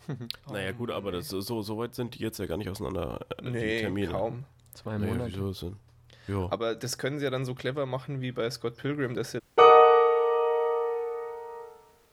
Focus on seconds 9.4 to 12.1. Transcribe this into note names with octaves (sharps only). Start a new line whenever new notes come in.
A4 A#4 D#5 F#5 D6 D#6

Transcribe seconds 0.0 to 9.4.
Naja, gut, aber das, so, so weit sind die jetzt ja gar nicht auseinander. äh, die Nee, Termine. kaum. Zwei Nee, Monate. wieso Ja. Aber das können sie ja dann so clever machen wie bei Scott Pilgrim, dass sie